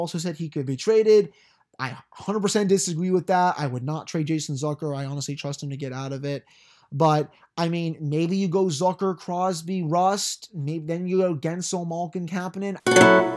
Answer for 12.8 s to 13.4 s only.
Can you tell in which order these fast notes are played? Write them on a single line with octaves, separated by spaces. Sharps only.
F#4 A4 F#3 E4